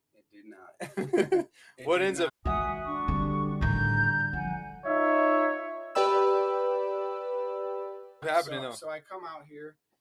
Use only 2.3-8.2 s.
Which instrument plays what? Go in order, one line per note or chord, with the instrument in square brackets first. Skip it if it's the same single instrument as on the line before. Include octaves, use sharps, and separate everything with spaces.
[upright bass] D#3 G#3 [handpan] F#4 F#5 [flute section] E5 G#5 D#6
[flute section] D4 C#6
[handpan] D3 G3 [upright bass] C4
[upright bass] A2 D#3 [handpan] D3 [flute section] A#5 G6
[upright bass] F3 [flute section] F#5 G#5
[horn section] D#4 F4 C#5 E5
[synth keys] G4 B4 D5 G5 B5 E6